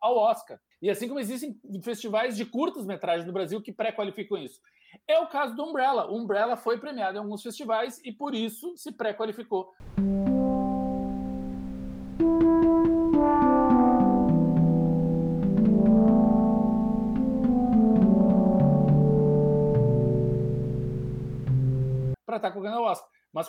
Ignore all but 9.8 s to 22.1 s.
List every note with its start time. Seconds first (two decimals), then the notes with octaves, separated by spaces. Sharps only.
9.98 G3
10.27 C4
12.20 E4
12.41 E4
12.63 E4
12.85 E4
13.13 D4
13.42 C4
13.70 B3
14.00 G3
14.29 E3
14.57 E3
15.43 G3
15.57 A3
15.65 G3
15.86 A3
16.08 B3
17.16 C4
17.44 B3
17.73 A3
17.96 F#3
18.02 G3
18.30 F#3
18.60 D3
18.88 D3
19.75 B2
21.47 C3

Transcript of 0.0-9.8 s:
ao Oscar. E assim como existem festivais de curtas-metragens no Brasil que pré-qualificam isso. É o caso do Umbrella. O Umbrella foi premiado em alguns festivais e por isso se pré-qualificou